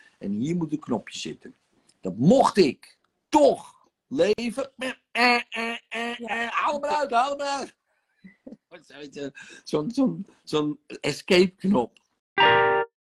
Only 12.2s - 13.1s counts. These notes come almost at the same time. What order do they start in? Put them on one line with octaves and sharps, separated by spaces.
G4 A#5 D5 A#4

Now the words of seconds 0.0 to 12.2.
en hier moet een knopje zitten. Dat mocht ik toch leven. Eh, eh, eh, eh, Ja. eh, haal hem eruit, haal hem eruit. Eh, Zo'n zo'n zo'n escape knop.